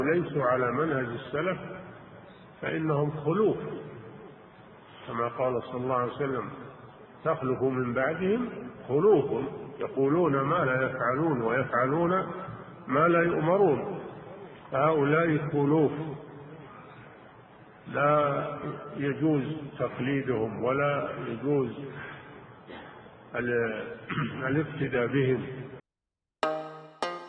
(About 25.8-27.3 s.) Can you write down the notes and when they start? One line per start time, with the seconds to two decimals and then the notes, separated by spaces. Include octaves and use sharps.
26.43 D#3
27.02 F3